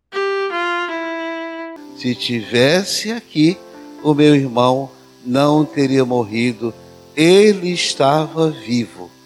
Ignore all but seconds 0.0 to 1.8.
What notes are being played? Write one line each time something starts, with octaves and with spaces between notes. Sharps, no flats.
G4
F4
E4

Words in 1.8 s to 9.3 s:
Se tivesse aqui, o meu irmão não teria morrido, ele estava vivo.